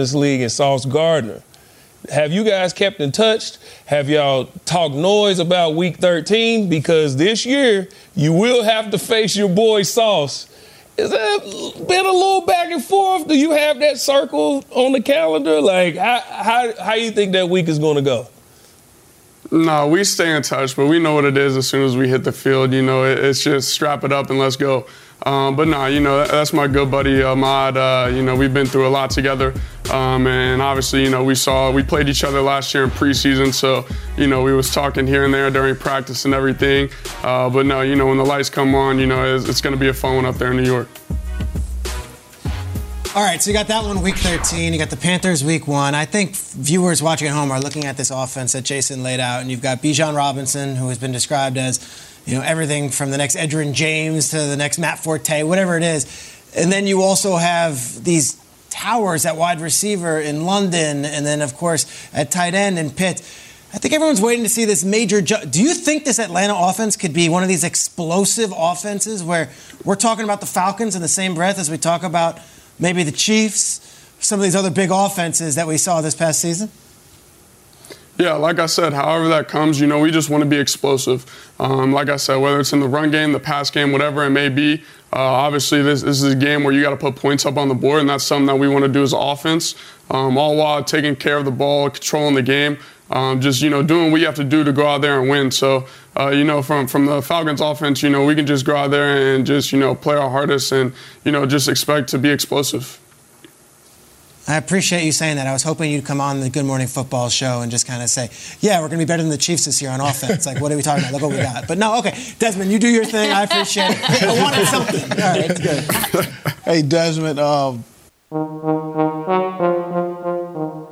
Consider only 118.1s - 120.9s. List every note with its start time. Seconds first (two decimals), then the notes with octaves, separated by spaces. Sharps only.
118.32 D#3
118.63 D#3
118.95 D#3
119.28 F#3
119.60 F3
119.91 F3
120.23 F3
120.55 D#3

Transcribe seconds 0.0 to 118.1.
this league, and Sauce Gardner. Have you guys kept in touch? Have y'all talked noise about week 13? Because this year you will have to face your boy Sauce is that been a little back and forth? Do you have that circle on the calendar? Like, how how how you think that week is going to go? No, we stay in touch, but we know what it is as soon as we hit the field. You know, it, it's just strap it up and let's go. Um, but no, you know, that's my good buddy Ahmad. Uh, you know, we've been through a lot together. Um, and obviously, you know, we saw, we played each other last year in preseason. So, you know, we was talking here and there during practice and everything. Uh, but no, you know, when the lights come on, you know, it's, it's going to be a fun one up there in New York. All right, so you got that one week 13. You got the Panthers week one. I think viewers watching at home are looking at this offense that Jason laid out, and you've got Bijan Robinson, who has been described as you know, everything from the next Edgerrin James to the next Matt Forte, whatever it is. And then you also have these towers at wide receiver in London, and then, of course, at tight end in Pitt. I think everyone's waiting to see this major. Do you think this Atlanta offense could be one of these explosive offenses where we're talking about the Falcons in the same breath as we talk about maybe the Chiefs, some of these other big offenses that we saw this past season? Yeah, like I said, however that comes, you know, we just want to be explosive. Um, like I said, whether it's in the run game, the pass game, whatever it may be, uh, obviously this, this, is a game where you got to put points up on the board, and that's something that we want to do as offense, um, all while taking care of the ball, controlling the game, um, just you know doing what you have to do to go out there and win. So uh, you know from from the Falcons offense, you know we can just go out there and just you know play our hardest and you know just expect to be explosive. I appreciate you saying that. I was hoping you'd come on the Good Morning Football show and just kind of say, "Yeah, we're going to be better than the Chiefs this year on offense." Like, what are we talking about? Look what we got. But no, okay, Desmond, you do your thing. I appreciate it. I wanted something. All right, good. Hey, Desmond. Uh,